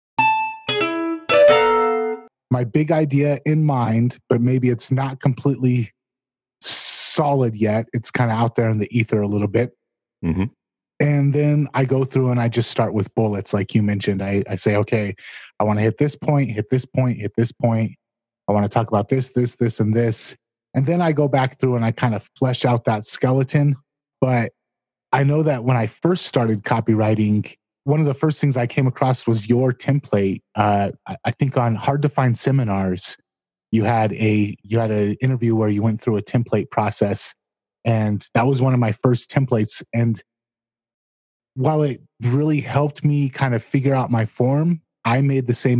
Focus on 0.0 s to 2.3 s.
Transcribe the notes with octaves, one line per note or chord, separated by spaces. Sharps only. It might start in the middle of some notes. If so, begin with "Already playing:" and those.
A5
G#4
E4
E4 B4 D5
B3 A4 F5 A#5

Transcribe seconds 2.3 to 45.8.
my big idea in mind, but maybe it's not completely solid yet. It's kind of out there in the ether a little bit. Mm-hmm. And then I go through and I just start with bullets, like you mentioned. I, I say, okay, I want to hit this point, hit this point, hit this point. I want to talk about this, this, this, and this. And then I go back through and I kind of flesh out that skeleton. But I know that when I first started copywriting, one of the first things I came across was your template. Uh, I think on hard to find seminars, you had a you had an interview where you went through a template process and that was one of my first templates and while it really helped me kind of figure out my form i made the same